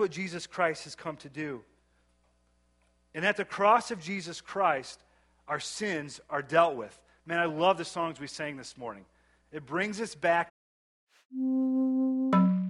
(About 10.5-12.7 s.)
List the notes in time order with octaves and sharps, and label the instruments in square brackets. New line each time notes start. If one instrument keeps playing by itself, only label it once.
[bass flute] C4
[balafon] F#3 B5